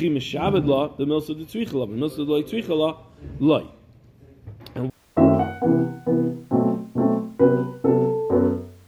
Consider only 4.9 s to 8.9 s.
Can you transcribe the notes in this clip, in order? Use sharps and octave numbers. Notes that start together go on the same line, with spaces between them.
F#2 D#3 F#3 A3 C4 E5
F#5
C3 E3 B3 F#5
C3 E3 B3
B2 F#3 A3 C4
B2 F#3 A3 C4
C3 F#3 B3 B4
C3 F#3 B3 A4
F#2 F#3 B3